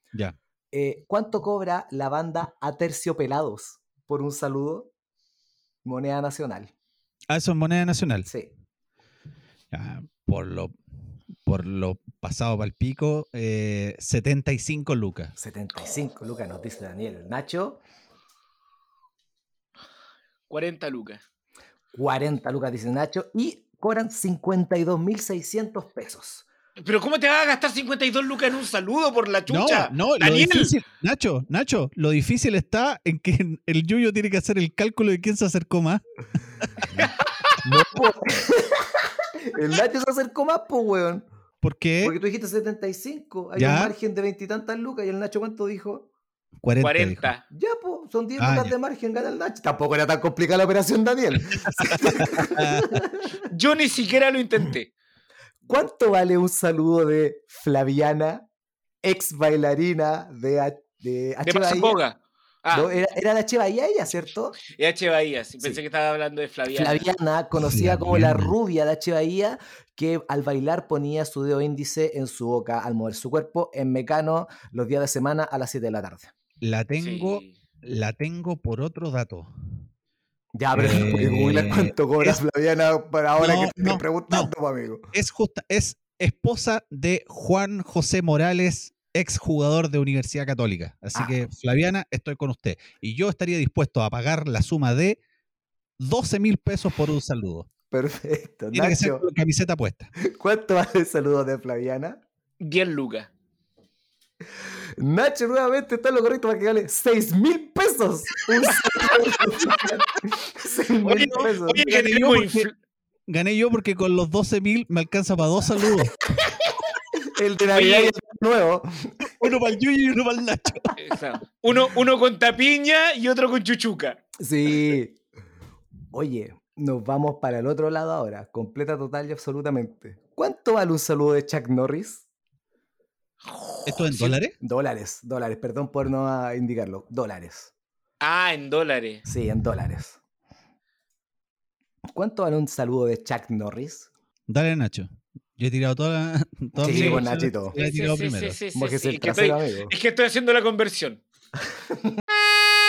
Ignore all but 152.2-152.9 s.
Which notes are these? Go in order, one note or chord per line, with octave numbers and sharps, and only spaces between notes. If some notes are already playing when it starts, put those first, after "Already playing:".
G#4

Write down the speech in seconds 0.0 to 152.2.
Ya. Eh, ¿Cuánto cobra la banda Aterciopelados por un saludo? Moneda nacional. Ah, eso es moneda nacional. Sí. Ya, por lo por lo pasado para el pico, eh, 75 lucas. 75 lucas nos dice Daniel. Nacho, 40 lucas. 40 lucas dice Nacho. Y cobran 52.600 pesos. Pero ¿cómo te vas a gastar 52 lucas en un saludo por la No, chucha? no, lo Daniel. difícil, Nacho, Nacho, lo difícil está en que el Yuyo tiene que hacer el cálculo de quién se acercó más. No. El Nacho se acercó más, pues, weón. Porque Porque tú dijiste 75. Hay Ya. un margen de veintitantas lucas. ¿Y el Nacho cuánto dijo? 40. dijo. 40. Ya, pues, son 10 Ah, lucas ya. de margen, gana el Nacho. Tampoco era tan complicada la operación, Daniel. Yo ni siquiera lo intenté. ¿Cuánto vale un saludo de Flaviana, ex bailarina de, de. De? Boga. Ah, No, era, era de H. Bahía ella, ¿cierto? y H. Bahía. sí, Sí. Pensé que estaba hablando de Flaviana. Flaviana, conocida como la rubia de H. Bahía, que al bailar ponía su dedo índice en su boca al mover su cuerpo en Mecano los días de semana a las 7 de la tarde. La tengo, Sí. la tengo por otro dato. Ya, pero Eh, cuánto cobra es- Flaviana para ahora No, que te estoy no, preguntando, amigo. Es justa, es esposa de Juan José Morales, ex jugador de Universidad Católica. Así Ah. que, Flaviana, estoy con usted. Y yo estaría dispuesto a pagar la suma de 12 mil pesos por un saludo. Perfecto. Tiene que ser Nacho, con camiseta puesta. ¿cuánto vale el saludo de Flaviana? 10 lucas. Nacho nuevamente está en lo correcto para que gane 6 mil pesos. Un saludo. 6 mil pesos. Oye, Gané yo porque- Gané yo porque con los 12 mil me alcanza para dos saludos. El de Navidad y el nuevo. uno para el Yuyo y uno para el Nacho. Uno, uno con tapiña y otro con chuchuca. Sí. Oye, nos vamos para el otro lado ahora. Completa, total y absolutamente. ¿Cuánto vale un saludo de Chuck Norris? ¿Esto en Sí. dólares? Dólares, dólares. Perdón por no indicarlo. Dólares. Ah, en dólares. Sí, en dólares. ¿Cuánto vale un saludo de Chuck Norris? Dale, Nacho. Yo he tirado toda la. todas Sí, mis opciones, Nachito. la he Sí, tirado sí, sí, primero. sí, sí, Como que sí, es el que estoy- amigo. Es que estoy haciendo la conversión.